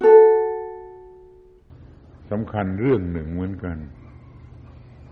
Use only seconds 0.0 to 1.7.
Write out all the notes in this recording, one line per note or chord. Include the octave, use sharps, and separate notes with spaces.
F#4 A4